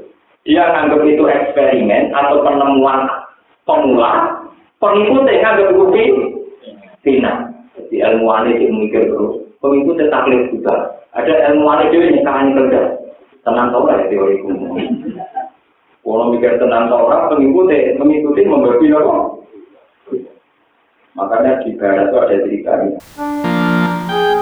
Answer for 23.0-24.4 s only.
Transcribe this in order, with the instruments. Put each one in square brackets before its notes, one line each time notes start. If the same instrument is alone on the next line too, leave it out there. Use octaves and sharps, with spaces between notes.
[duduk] D4
[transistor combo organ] F3 A#3
[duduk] G#4 [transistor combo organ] G5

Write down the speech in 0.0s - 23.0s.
Dia nganggap itu eksperimen atau penemuan pemula, pengikutnya nganggap bukti Tina. Jadi ilmuwan itu mikir terus. Pengikutnya taklid juga. Ada ilmuwan itu yang tangan kerja. tenang tau lah teori kuno. Kalau mikir tenang tau orang, mengikuti, mengikuti membagi apa? Makanya di barat itu ada cerita ini.